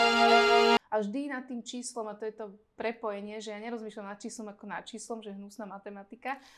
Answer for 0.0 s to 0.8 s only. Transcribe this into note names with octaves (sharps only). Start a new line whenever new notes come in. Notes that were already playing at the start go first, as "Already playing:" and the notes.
Already playing: A#3 G#4 F5
F5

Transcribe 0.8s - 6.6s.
A vždy nad tým číslom, a to je to prepojenie, že ja nerozmýšľam nad číslom ako nad číslom, že hnusná matematika,